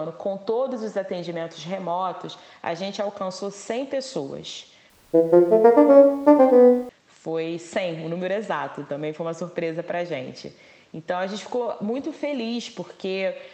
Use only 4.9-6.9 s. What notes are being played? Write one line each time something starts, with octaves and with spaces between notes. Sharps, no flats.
E3
F3
A3
A#3
D4
C#4
D4
C4
B3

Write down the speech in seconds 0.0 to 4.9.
ano, com todos os atendimentos remotos, a gente alcançou 100 pessoas.